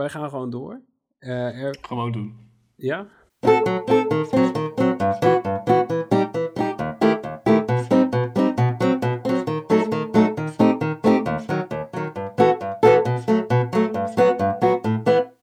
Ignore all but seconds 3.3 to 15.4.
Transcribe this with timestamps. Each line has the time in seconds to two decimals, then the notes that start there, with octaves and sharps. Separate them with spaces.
3.43 C4 D#4 F#4 A4
3.66 F#3
3.87 C4 D#4 F#4 A4
4.11 D#3
4.33 F#3 C4
4.55 D#3
4.78 F#3 C4
5.00 G2
5.22 E3 B3 F#4
5.45 G2
5.67 E3 B3 F#4
5.90 E3
6.11 G3 D#4 G4
6.34 E3
6.56 G3 D#4 G4
6.79 D#2
7.01 D#3 A3 E4 G4
7.24 D#2
7.46 D#3 A3 E4 G4
7.68 B2
7.91 G3 C4 D#4
8.13 B2
8.36 G3 C4 D#4
8.58 B2
8.80 F#3 C4
9.02 B2
9.25 F#3 C4
9.47 D#3
9.70 F#3 A3 D#4 A4
9.92 D#3
10.14 F#3 A3 D#4 A4
10.37 D#3
10.59 A3 C4 D#4 G4
10.81 D#3
11.04 A3 C4 D#4 G4
11.26 D#2
11.49 D#3 F#3
11.71 D#2
11.93 D#3 F#3
12.16 G2
12.38 E3 B3 F#4 A4
12.61 G2
12.83 E3 B3 F#4 A4
13.05 B2
13.28 F#3 A3
13.50 B2
13.73 F#3 A3
13.94 G2
14.17 F#3 B3 F#4
14.39 G2
14.62 F#3 B3 F#4
14.84 A2
15.06 E3 B3 E4 B4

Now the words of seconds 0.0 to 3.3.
wij gaan gewoon door. Uh, er... Gewoon doen. Ja?